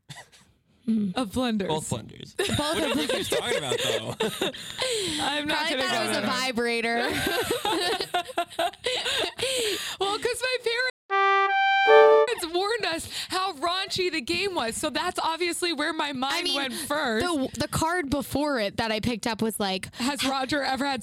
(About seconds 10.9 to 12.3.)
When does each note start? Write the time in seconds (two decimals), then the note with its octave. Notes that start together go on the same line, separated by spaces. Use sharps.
11.11 G4
11.48 G5
11.87 A4 D5